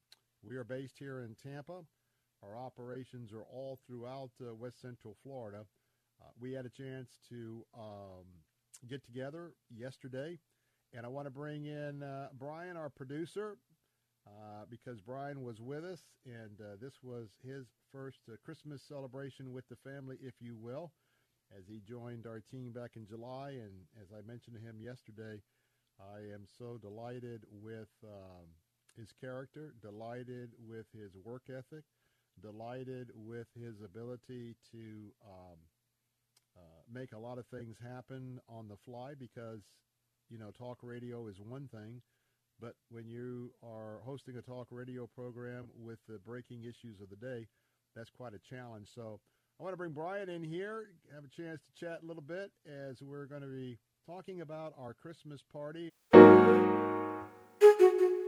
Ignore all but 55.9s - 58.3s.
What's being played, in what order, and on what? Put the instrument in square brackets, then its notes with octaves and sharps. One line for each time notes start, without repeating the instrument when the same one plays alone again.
[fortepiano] G#2 F#3 A#3 D#4 F#4 [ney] A#4
[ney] G#4
F#4
F#4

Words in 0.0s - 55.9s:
we are based here in Tampa. Our operations are all throughout uh, West Central Florida. Uh, we had a chance to um, get together yesterday And I want to bring in uh, Brian, our producer, uh, because Brian was with us, and uh, this was his first uh, Christmas celebration with the family, if you will, as he joined our team back in July. And as I mentioned to him yesterday, I am so delighted with um, his character, delighted with his work ethic, delighted with his ability to um, uh, make a lot of things happen on the fly because, you know, talk radio is one thing, but when you are hosting a talk radio program with the breaking issues of the day, that's quite a challenge. So I want to bring Brian in here, have a chance to chat a little bit as we're going to be talking about our Christmas party.